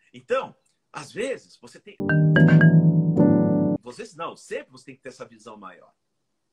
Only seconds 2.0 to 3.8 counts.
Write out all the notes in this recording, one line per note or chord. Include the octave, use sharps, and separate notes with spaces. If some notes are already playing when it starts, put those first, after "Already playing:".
Already playing: D3 G3 A#3 D4
D#3
A2 E3 F#3 B3 D4
D#3
E3
A2 F#3 B3 D4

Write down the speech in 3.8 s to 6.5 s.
Vocês não, sempre você tem que ter essa visão maior.